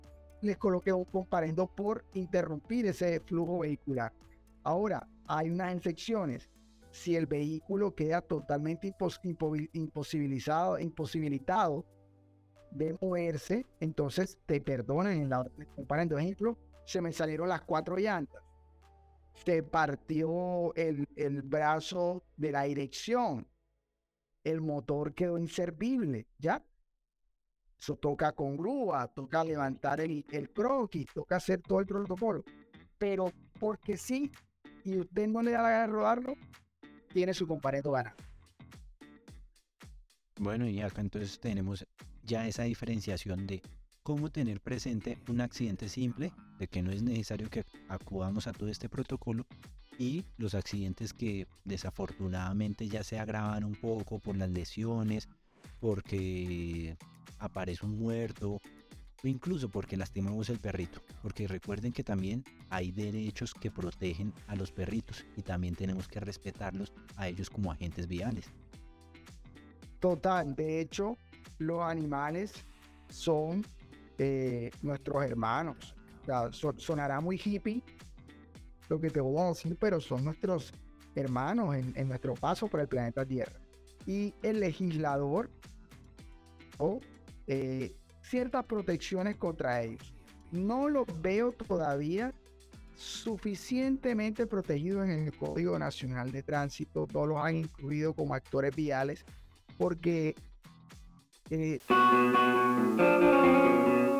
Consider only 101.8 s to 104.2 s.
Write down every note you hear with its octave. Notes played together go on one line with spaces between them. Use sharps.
B2 F#4
B2
B2 F#4
B2
A2
F3 D4
F3 D4
C#4
F3 C4
C#4
B2
B2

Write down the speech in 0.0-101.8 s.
les coloque un comparendo por interrumpir ese flujo vehicular. Ahora, hay unas excepciones. Si el vehículo queda totalmente imposibilizado, imposibilitado de moverse, entonces te perdonan en la comparendo. Ejemplo, se me salieron las cuatro llantas. Se partió el, el brazo de la dirección. El motor quedó inservible, ¿ya? Eso toca con grúa, toca levantar el, el croquis, toca hacer todo el protocolo. Pero porque sí, y usted no le da la gana de rodarlo, tiene su compareto ganado. Bueno, y acá entonces tenemos ya esa diferenciación de cómo tener presente un accidente simple, de que no es necesario que acudamos a todo este protocolo, y los accidentes que desafortunadamente ya se agravan un poco por las lesiones, porque aparece un muerto, o incluso porque lastimamos el perrito, porque recuerden que también hay derechos que protegen a los perritos y también tenemos que respetarlos a ellos como agentes viales. Total, de hecho, los animales son eh, nuestros hermanos. sonará muy hippie lo que te voy a decir, pero son nuestros hermanos en, nuestro paso por el planeta Tierra. Y el legislador o eh, ciertas protecciones contra ellos. No los veo todavía suficientemente protegidos en el Código Nacional de Tránsito. Todos los han incluido como actores viales porque eh,